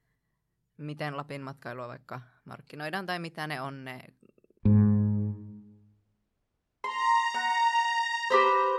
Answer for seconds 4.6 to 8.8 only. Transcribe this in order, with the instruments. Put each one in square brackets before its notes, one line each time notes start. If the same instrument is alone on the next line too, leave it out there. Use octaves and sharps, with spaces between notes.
[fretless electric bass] G#2
[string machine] A#5 [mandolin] C6
[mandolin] F#5
G4 B4 C5